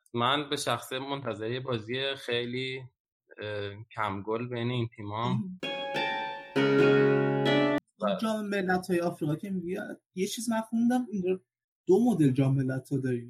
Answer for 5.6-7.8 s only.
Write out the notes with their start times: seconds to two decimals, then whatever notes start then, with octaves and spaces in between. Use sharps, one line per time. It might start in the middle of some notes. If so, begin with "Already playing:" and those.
5.63 C#5 G#5
5.94 G5 A5 A#5
6.56 C#3 G#3 A#4 C#5
6.78 G#3 F#4 C#5 G#5
7.46 D4 D5 E5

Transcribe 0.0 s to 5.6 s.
من به شخصه منتظر بازی خیلی کم گل بین این تیم‌ها